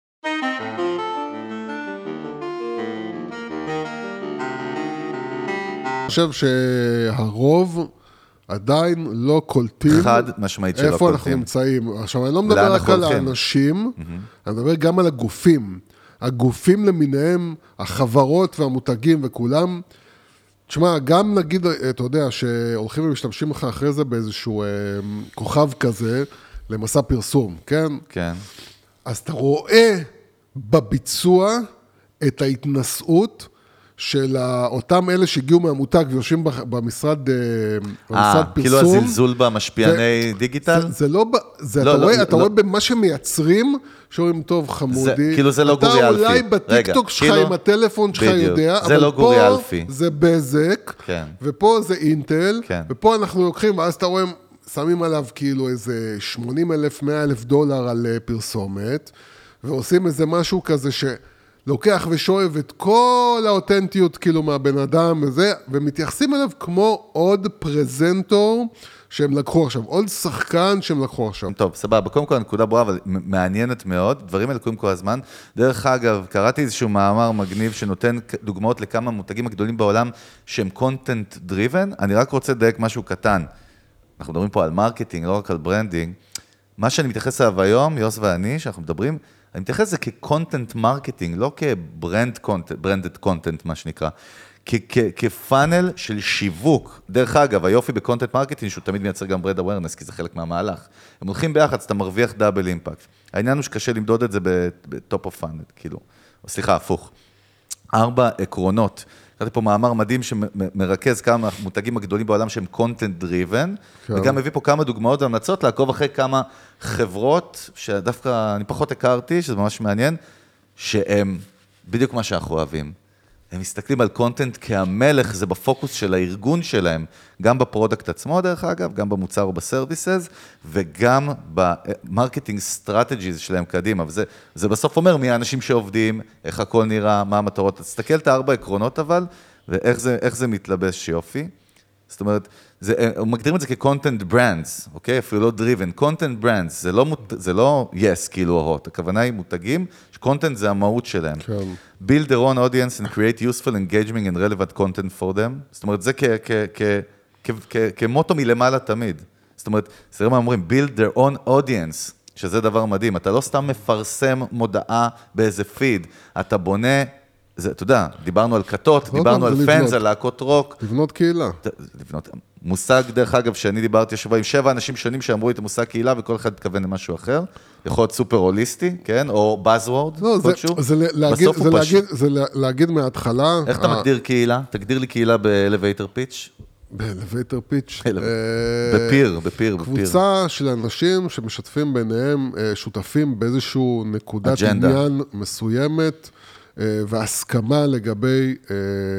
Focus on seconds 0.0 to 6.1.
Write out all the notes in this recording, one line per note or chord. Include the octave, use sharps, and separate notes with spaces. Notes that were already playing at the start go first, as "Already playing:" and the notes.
D#4
C4
A2
F3
A4
D4
A2
A3
D4
G3
D#2
D3
F4
A#3
A2
F3
D#2
A#3
D#2
D#3
A#3
G3
D2
C3
D2
D#3
D2
C3
D2
G3
D2
C3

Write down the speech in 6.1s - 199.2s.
חושב שהרוב עדיין לא קולטים חד משמעית שלא איפה אנחנו קולטים. נמצאים. עכשיו, אני לא מדבר רק על? האנשים, אני מדבר גם על הגופים. הגופים למיניהם, החברות והמותגים וכולם. תשמע, גם נגיד, אתה יודע, שהולכים ומשתמשים לך אחרי זה באיזשהו אה, כוכב כזה למסע פרסום, כן? כן. אז אתה רואה בביצוע את ההתנשאות של אותם אלה שהגיעו מהמותג ויושבים במשרד, אה, אה, במשרד כאילו פרסום. הזלזול במשפיעני זה- דיגיטל? זה, זה לא, זה, לא, אתה, לא, רואה, לא, אתה לא. רואה במה שמייצרים, שאומרים, טוב, חמודי, כאילו זה לא אתה גורי אלפי. אולי רגע, בטיקטוק שלך כאילו- עם הטלפון שלך. יודע, זה אבל לא פה אלפי. זה בזק, כן. ופה זה אינטל, כן. ופה אנחנו לוקחים, ואז אתה רואה, שמים עליו כאילו איזה 80 אלף, 100 אלף דולר על אה, פרסומת, ועושים איזה משהו כזה שלוקח ושואב את כל האותנטיות כאילו מהבן אדם וזה, ומתייחסים אליו כמו עוד פרזנטור שהם לקחו עכשיו, עוד שחקן שהם לקחו עכשיו. טוב, סבבה. קודם כל, הנקודה ברורה, אבל מעניינת מאוד. דברים האלה קורים כל הזמן. דרך אגב, קראתי איזשהו מאמר מגניב שנותן דוגמאות לכמה מותגים הגדולים בעולם שהם content driven. אני רק רוצה לדייק משהו קטן. אנחנו מדברים פה על marketing, לא רק על branding. מה שאני מתייחס אליו היום, יוסי ואני, שאנחנו מדברים, אני מתייחס לזה כ-content marketing, לא כ-brand content, branded content, מה שנקרא. כפאנל של שיווק. דרך אגב, היופי ב content marketing שהוא תמיד מייצר גם brand awareness, כי זה חלק מהמהלך. הם הולכים ביחד, אז אתה מרוויח double impact. העניין הוא שקשה למדוד את זה ב top of funnel, כאילו, סליחה, הפוך. ארבע עקרונות. קראתי פה מאמר מדהים שמרכז כמה מהמותגים הגדולים בעולם שהם content driven, כן. וגם מביא פה כמה דוגמאות והמלצות לעקוב אחרי כמה חברות שדווקא אני פחות הכרתי, שזה ממש מעניין, שהם בדיוק מה שאנחנו אוהבים. הם מסתכלים על content כהמלך, זה בפוקוס של הארגון שלהם, גם ב product עצמו דרך אגב, גם במוצר או ב services, וגם ב marketing strategies שלהם קדימה, וזה זה בסוף אומר מי האנשים שעובדים, איך הכל נראה, מה המטרות, תסתכל את הארבע עקרונות אבל, ואיך זה, זה מתלבש יופי. זאת אומרת, זה, הם מגדירים את זה כ-content brands, אוקיי? אפילו לא driven, content brands, זה לא, מות, זה לא yes, כאילו hot, הכוונה היא מותגים, ש-content זה המהות שלהם. כן. build their own audience and create useful engaging and relevant content for them. זאת אומרת, זה כמוטו מלמעלה תמיד. זאת אומרת, תראה מה אומרים, build their own audience, שזה דבר מדהים. אתה לא סתם מפרסם מודעה באיזה פיד, אתה בונה, זה, אתה יודע, דיברנו על כתות, לא דיברנו על פאנס. על להקות רוק. לבנות קהילה. לבנות, מושג, דרך אגב, שאני דיברתי השבוע עם שבע אנשים שונים שאמרו לי את המושג קהילה, וכל אחד התכוון למשהו אחר. יכול להיות סופר הוליסטי, כן? או Buzzword, לא, זה, כלשהו. זה, ל- להגיד, זה. להגיד, זה לה- להגיד מההתחלה. איך אתה מגדיר קהילה? תגדיר לי קהילה ב elevator pitch. ב elevator pitch. אלו- אה, בפיר, בפיר, בפיר. קבוצה של אנשים שמשתפים ביניהם, אה, שותפים באיזשהו נקודת. עניין מסוימת, אה, והסכמה לגבי,